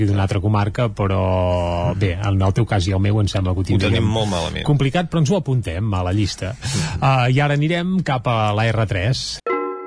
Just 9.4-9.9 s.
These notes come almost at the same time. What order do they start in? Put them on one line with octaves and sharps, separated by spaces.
A#4 F#4 D4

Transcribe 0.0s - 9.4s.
sigui d'una altra comarca, però bé, en el teu cas i el meu em sembla que ho Ho tindríem tenim molt malament. complicat, però ens ho apuntem a la llista. Uh, I ara anirem cap a la R3,